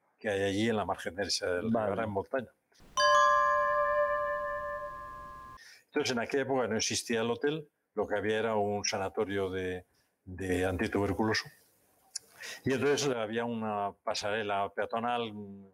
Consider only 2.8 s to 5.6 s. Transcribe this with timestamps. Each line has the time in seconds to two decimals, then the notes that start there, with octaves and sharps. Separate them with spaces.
2.97 D5 C6 G#6
3.15 D6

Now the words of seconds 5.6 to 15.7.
Entonces, en aquella época no existía el hotel, lo que había era un sanatorio de, de antituberculoso. Y entonces había una pasarela peatonal